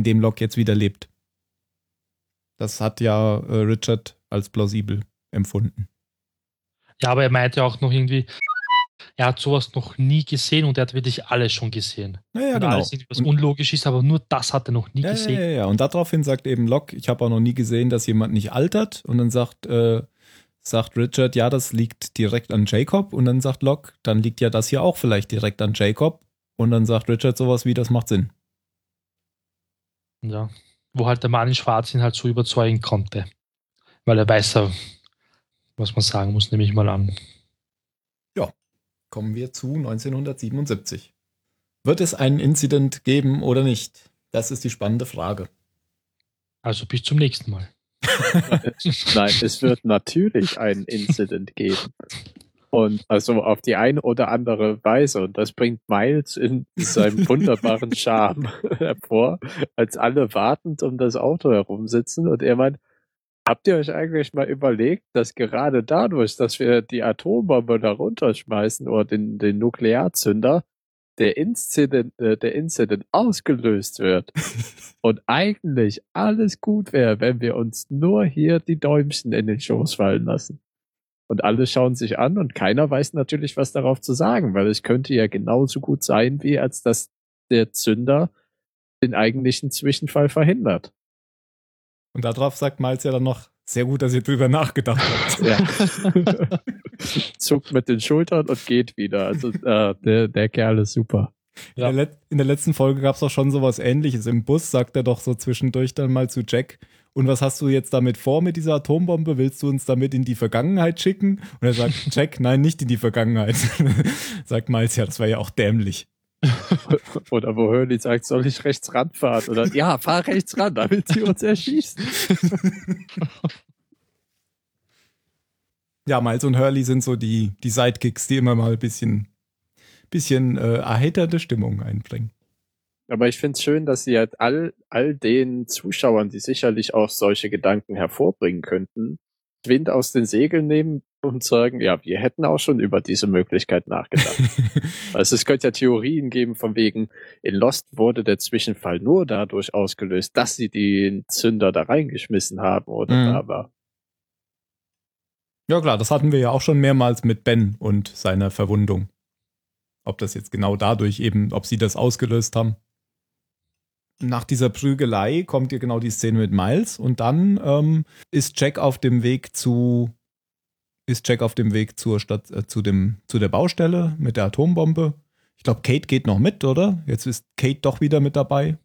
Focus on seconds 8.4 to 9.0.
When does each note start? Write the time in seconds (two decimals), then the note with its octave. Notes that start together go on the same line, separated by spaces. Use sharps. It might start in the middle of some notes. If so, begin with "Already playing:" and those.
8.41 C#7
8.48 D#6
8.55 F#6
8.62 G#6
8.68 B5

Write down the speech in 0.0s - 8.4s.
dem Locke jetzt wieder lebt. Das hat ja äh, Richard als plausibel empfunden. Ja, aber er meinte auch noch irgendwie,